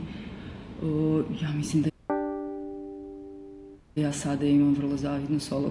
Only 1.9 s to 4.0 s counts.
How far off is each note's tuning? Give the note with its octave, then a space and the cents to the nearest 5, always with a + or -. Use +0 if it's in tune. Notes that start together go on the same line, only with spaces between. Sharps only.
D4 +0 G4 +0